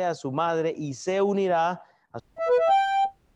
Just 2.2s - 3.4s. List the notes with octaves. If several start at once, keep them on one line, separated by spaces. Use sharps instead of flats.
E5
B4
E5
G5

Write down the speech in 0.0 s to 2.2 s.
a su madre, y se unirá a